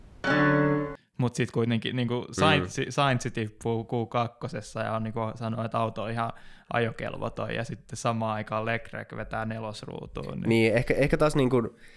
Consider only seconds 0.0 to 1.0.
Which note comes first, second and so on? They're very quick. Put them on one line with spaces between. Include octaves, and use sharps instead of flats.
F#3 C#4 D3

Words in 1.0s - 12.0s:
Mutta sitten kuitenkin niin Sainz, mm. Sainz tippuu Q2 ja on niin sanonut, että auto on ihan ajokelvoton ja sitten samaan aikaan Leclerc vetää nelosruutuun. Niin, niin ehkä, ehkä taas niin kuin,